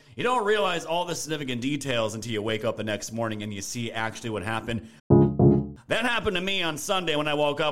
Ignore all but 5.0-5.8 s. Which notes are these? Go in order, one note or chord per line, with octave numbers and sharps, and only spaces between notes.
D2 C#3 F3 G#3
D2 C#3 F3 G#3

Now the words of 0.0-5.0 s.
you don't realize all the significant details until you wake up the next morning and you see actually what happened.